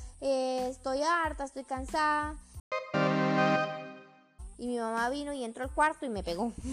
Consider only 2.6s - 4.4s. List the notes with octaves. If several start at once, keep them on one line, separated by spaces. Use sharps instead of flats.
C5 D#5
D#3 G3 C4 D5 F5
D#5 G5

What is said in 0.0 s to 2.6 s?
eh, estoy harta, estoy cansada.